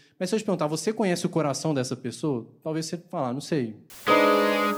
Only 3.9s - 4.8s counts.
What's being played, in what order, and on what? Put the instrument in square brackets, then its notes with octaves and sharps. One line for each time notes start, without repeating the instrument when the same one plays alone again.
[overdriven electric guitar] G#3 [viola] D4 [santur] D#4 G#4 [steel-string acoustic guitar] B4 C5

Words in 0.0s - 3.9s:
Mas se eu te perguntar, você conhece o coração dessa pessoa? Talvez você falar, ah, não sei.